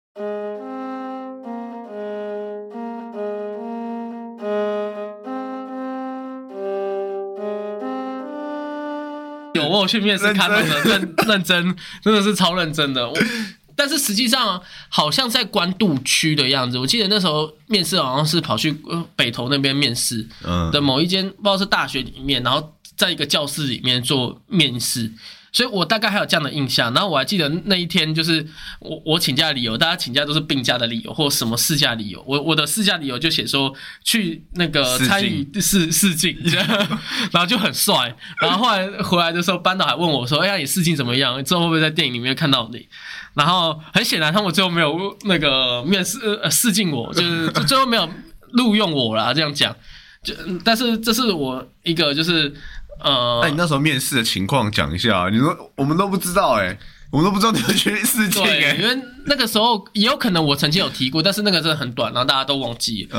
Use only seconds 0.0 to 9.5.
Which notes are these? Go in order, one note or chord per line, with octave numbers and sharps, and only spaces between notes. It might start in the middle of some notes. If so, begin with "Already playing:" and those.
G#3
C4
A#3
G#3
A#3
G#3
A#3
G#3
C4
C4
G3
G#3
C4
D4